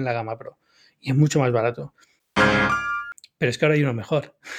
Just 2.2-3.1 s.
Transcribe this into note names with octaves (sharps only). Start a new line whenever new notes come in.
C2 G#2 C#3 C5 F6 G#6
D6 F6